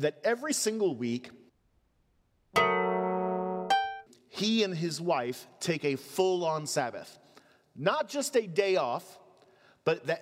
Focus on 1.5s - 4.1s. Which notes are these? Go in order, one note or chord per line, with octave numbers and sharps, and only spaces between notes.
F#3 A3 A#4 D#6
G5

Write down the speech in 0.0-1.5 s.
that every single week